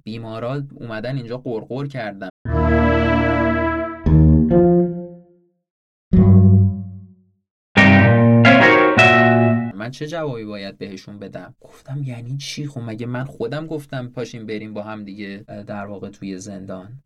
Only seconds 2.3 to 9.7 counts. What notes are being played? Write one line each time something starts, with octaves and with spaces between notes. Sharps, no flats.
D#2 A#2 A#3 D4 E4
D#2
F3
G2 F#3
G2 C3 D#4 G4
A#2
C4 C#5 E5 F5
D#4 F#4 G4 A#4 C5 C#5
A#2 F#4 E5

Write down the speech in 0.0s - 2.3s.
بیمارا اومدن اینجا غرغر کردن.